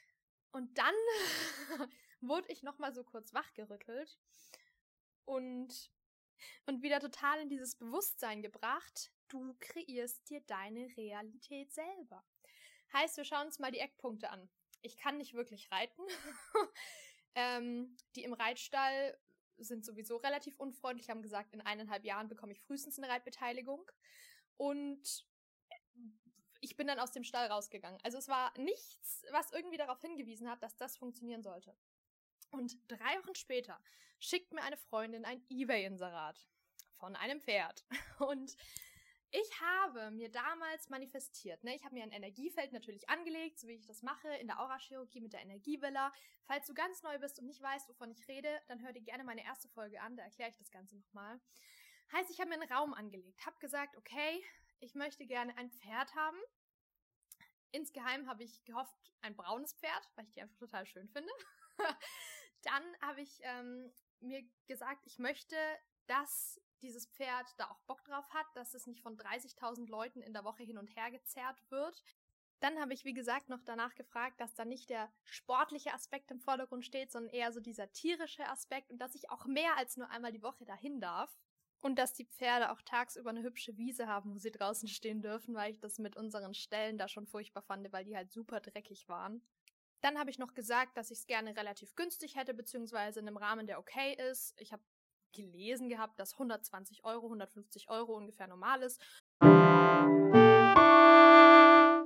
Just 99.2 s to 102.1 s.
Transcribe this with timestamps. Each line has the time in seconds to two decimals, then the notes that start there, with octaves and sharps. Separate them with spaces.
99.42 D3 E3 F3 G3
100.33 A#2 G4 A4
100.76 D4 E4 C#6